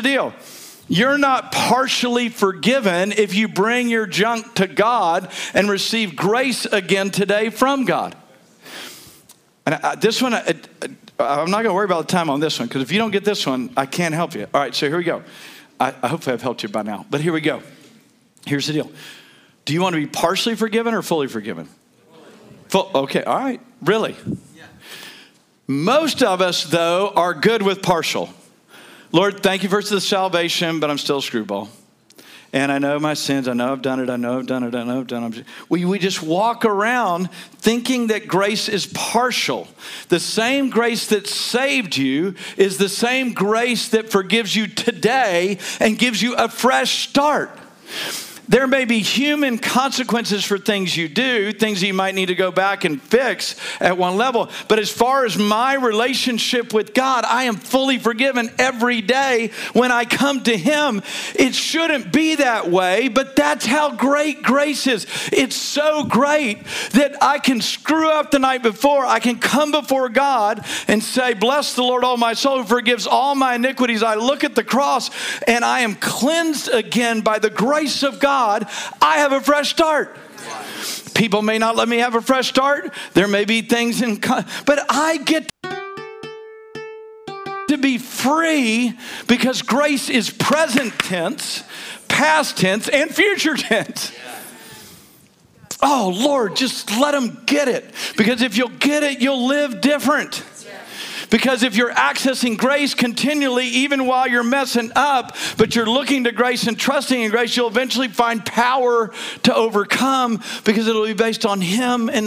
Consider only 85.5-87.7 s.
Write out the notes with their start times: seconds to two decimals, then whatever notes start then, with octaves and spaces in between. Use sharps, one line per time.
85.64 F#4
85.71 G4
85.97 A4
86.23 A4
86.75 A4
87.27 G4
87.46 G4